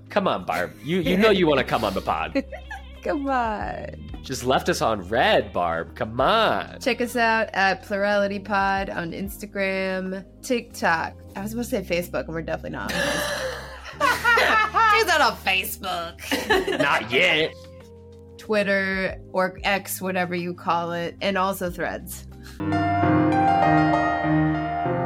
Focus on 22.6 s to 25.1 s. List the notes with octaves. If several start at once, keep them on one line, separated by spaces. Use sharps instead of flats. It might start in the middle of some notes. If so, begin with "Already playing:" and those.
Already playing: G2 D#3
F5
F2 C3 D#3
G5
F5
D#2 D#3 D#5
F5
D#5
D#2 D#3
F5
C3 F3